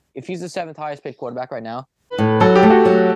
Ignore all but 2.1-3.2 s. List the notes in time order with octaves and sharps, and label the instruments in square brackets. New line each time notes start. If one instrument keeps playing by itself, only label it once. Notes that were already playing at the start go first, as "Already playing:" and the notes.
Already playing: [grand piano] B4
[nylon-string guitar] A2
[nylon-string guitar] F#3 [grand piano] A4
[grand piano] G4
[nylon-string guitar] A3
[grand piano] F#4
[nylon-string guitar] F#3